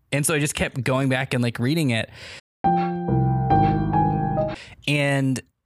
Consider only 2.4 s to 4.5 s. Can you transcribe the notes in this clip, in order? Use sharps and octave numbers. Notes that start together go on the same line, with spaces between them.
F3 G5
C2
G#1 G5
G#1 G#5
D#5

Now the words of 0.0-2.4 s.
And so I just kept going back and like reading it.